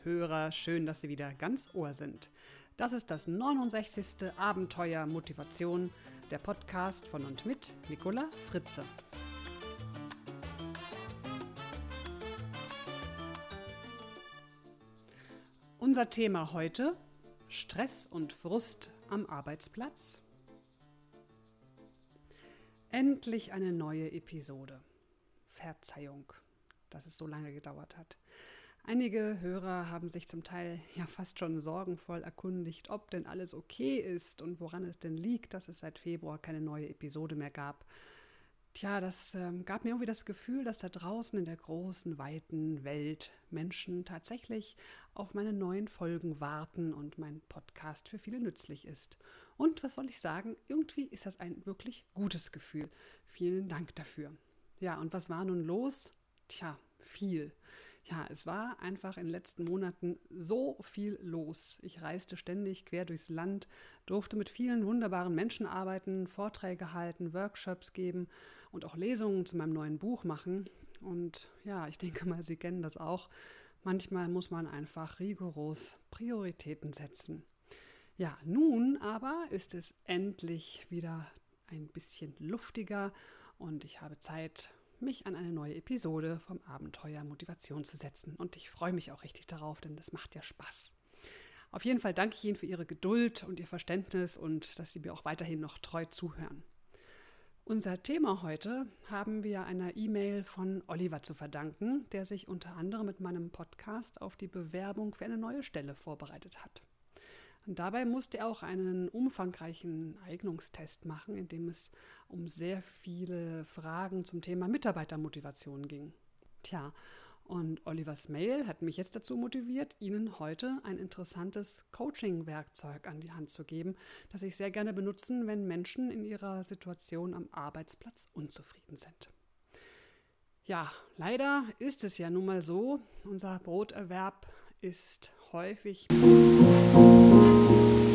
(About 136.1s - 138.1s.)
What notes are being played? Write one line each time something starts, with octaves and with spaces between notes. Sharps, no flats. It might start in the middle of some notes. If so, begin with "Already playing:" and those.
Already playing: D#3 A#3 F4
D#3 A#3 F4
A#2 F3 A#3
A#2 F3 A#3
A#2 G#3 D#4
A#2 G#3 D#4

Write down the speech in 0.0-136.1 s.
Hörer, schön, dass Sie wieder ganz Ohr sind. Das ist das 69. Abenteuer Motivation, der Podcast von und mit Nicola Fritze. Unser Thema heute: Stress und Frust am Arbeitsplatz. Endlich eine neue Episode. Verzeihung dass es so lange gedauert hat. Einige Hörer haben sich zum Teil ja fast schon sorgenvoll erkundigt, ob denn alles okay ist und woran es denn liegt, dass es seit Februar keine neue Episode mehr gab. Tja, das ähm, gab mir irgendwie das Gefühl, dass da draußen in der großen, weiten Welt Menschen tatsächlich auf meine neuen Folgen warten und mein Podcast für viele nützlich ist. Und was soll ich sagen, irgendwie ist das ein wirklich gutes Gefühl. Vielen Dank dafür. Ja, und was war nun los? Tja, viel. Ja, es war einfach in den letzten Monaten so viel los. Ich reiste ständig quer durchs Land, durfte mit vielen wunderbaren Menschen arbeiten, Vorträge halten, Workshops geben und auch Lesungen zu meinem neuen Buch machen. Und ja, ich denke mal, Sie kennen das auch. Manchmal muss man einfach rigoros Prioritäten setzen. Ja, nun aber ist es endlich wieder ein bisschen luftiger und ich habe Zeit mich an eine neue Episode vom Abenteuer Motivation zu setzen. Und ich freue mich auch richtig darauf, denn das macht ja Spaß. Auf jeden Fall danke ich Ihnen für Ihre Geduld und Ihr Verständnis und dass Sie mir auch weiterhin noch treu zuhören. Unser Thema heute haben wir einer E-Mail von Oliver zu verdanken, der sich unter anderem mit meinem Podcast auf die Bewerbung für eine neue Stelle vorbereitet hat. Und dabei musste er auch einen umfangreichen Eignungstest machen, in dem es um sehr viele Fragen zum Thema Mitarbeitermotivation ging. Tja, und Olivers Mail hat mich jetzt dazu motiviert, Ihnen heute ein interessantes Coaching-Werkzeug an die Hand zu geben, das ich sehr gerne benutzen, wenn Menschen in ihrer Situation am Arbeitsplatz unzufrieden sind. Ja, leider ist es ja nun mal so, unser Broterwerb ist häufig